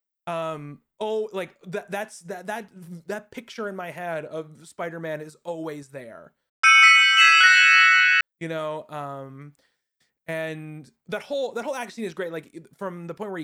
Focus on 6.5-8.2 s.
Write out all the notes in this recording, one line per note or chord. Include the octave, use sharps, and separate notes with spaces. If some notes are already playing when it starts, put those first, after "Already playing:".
E6 G6 C#7 D#7
E6 B6 D#7
G#6 B6 C7 E7 F#7
F#6 A#6